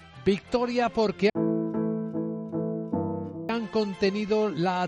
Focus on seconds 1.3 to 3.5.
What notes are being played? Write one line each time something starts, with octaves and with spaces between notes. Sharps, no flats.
E3 A3 E4
E3 A3 E4
E3 A3 E4
E3 A3 E4
G2 E3 A#3
E3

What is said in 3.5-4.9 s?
han contenido la